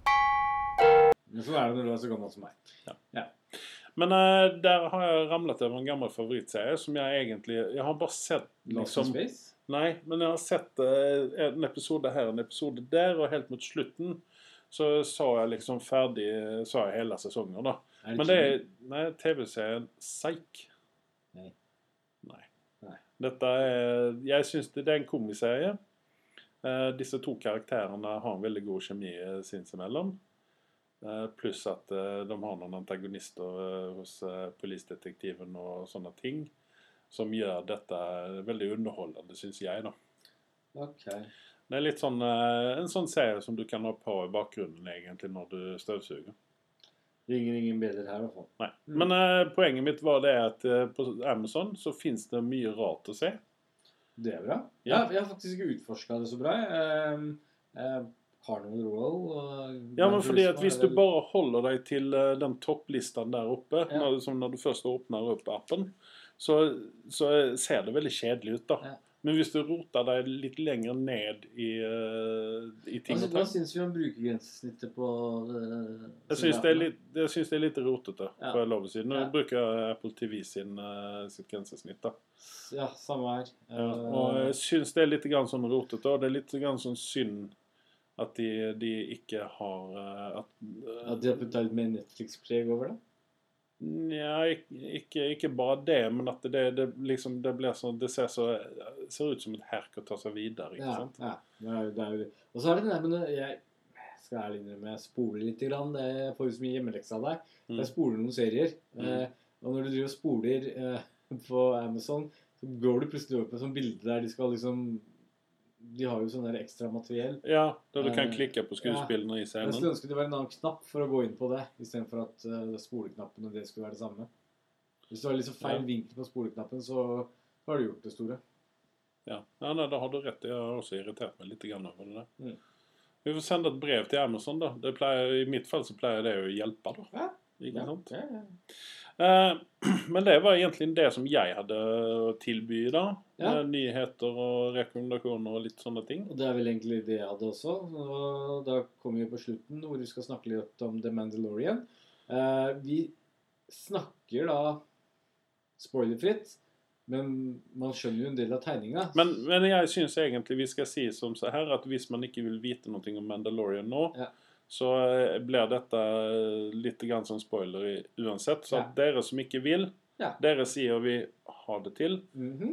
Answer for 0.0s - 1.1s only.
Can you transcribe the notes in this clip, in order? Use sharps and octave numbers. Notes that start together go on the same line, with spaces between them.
G#5 C#6 B6 D7
A#4 B4 F5 G5